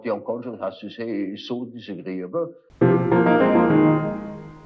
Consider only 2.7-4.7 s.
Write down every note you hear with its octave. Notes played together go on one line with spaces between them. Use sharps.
C3 F3
F3 A#3
A#3 D#4
G#3 C4
F3 A#3
D#3 G#3